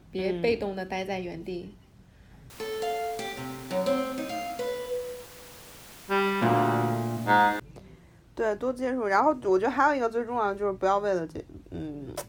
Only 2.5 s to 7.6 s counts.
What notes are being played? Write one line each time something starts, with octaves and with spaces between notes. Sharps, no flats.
A4
F5
G4
C3
F#2
C4
D#4
F5
B4
G3
D2 A#2
G#2